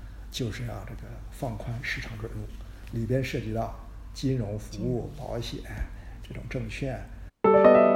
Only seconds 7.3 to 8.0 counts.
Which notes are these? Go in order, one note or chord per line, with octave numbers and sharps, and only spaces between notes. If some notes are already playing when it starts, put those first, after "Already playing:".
G3 A4
D5
B3 D#5
E5